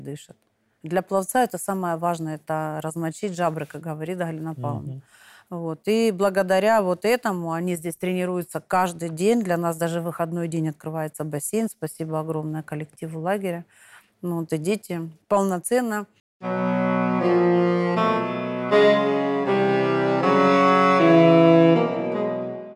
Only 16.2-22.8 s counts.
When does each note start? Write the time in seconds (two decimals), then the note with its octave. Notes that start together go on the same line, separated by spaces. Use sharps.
16.43 B2 F#3
17.19 A#2 F3
17.94 B2 F#3 A3
18.70 C#3 F#3 G#3
19.46 C3 E3 G3
20.23 C#3 F#3
20.98 C#3 E3
21.74 B2 F#3 A#3
22.13 G#3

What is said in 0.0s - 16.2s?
дышат. Для пловца это самое важное, это размочить жабры, как говорит Галина Павловна. Угу. Вот. И благодаря вот этому они здесь тренируются каждый день. Для нас даже выходной день открывается бассейн. Спасибо огромное коллективу лагеря. Ну, вот и дети полноценно,